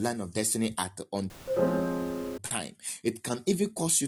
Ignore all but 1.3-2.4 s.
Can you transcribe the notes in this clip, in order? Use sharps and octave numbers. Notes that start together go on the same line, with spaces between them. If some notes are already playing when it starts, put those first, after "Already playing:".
C5
F3 G#3 C4 C#5